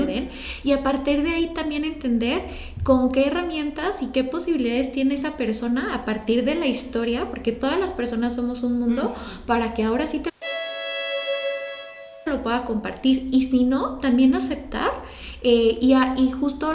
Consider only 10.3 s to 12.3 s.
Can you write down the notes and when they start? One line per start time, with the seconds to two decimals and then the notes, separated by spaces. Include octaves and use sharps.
10.43 C#5 E5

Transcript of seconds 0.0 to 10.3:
te dé, y a partir de ahí también entender con qué herramientas y qué posibilidades tiene esa persona a partir de la historia, porque todas las personas somos un mundo, para que ahora sí te